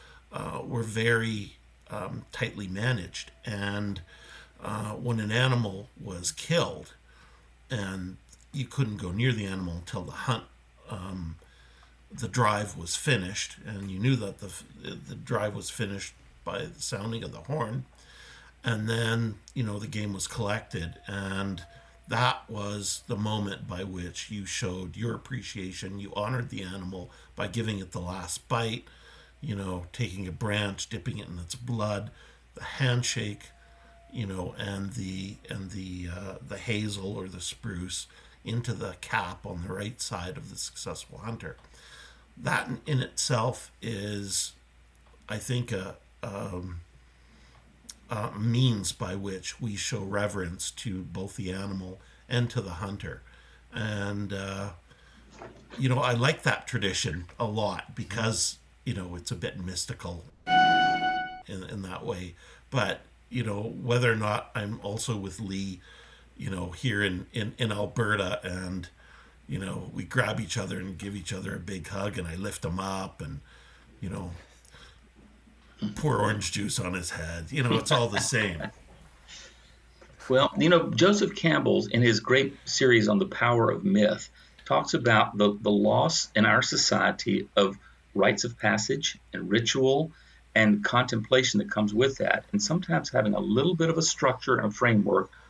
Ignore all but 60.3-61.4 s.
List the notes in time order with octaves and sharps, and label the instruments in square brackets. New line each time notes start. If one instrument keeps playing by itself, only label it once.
[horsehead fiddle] F#5